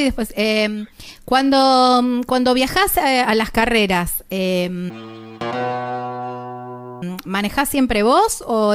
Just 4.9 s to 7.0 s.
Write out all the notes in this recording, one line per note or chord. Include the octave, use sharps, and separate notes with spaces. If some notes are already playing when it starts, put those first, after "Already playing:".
Already playing: A2
A#2
B2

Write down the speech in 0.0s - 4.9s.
después, eh, cuando, cuando viajás eh, a las carreras, eh,